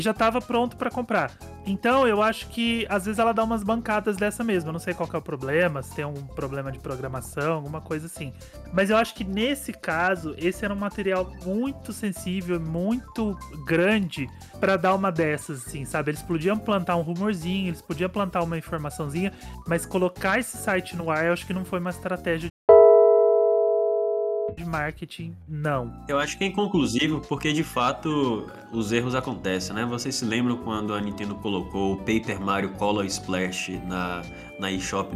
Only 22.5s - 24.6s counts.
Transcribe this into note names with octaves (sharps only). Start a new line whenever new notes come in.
G#4 A#4 E5 B5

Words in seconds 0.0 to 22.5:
já tava pronto pra comprar. Então eu acho que às vezes ela dá umas bancadas dessa mesmo. Eu não sei qual é o problema, se tem um problema de programação, alguma coisa assim. Mas eu acho que nesse caso, esse era um material muito sensível, muito grande pra dar uma dessas, assim, sabe? Eles podiam plantar um rumorzinho, eles podiam plantar uma informaçãozinha, mas colocar esse site no ar, eu acho que não foi uma estratégia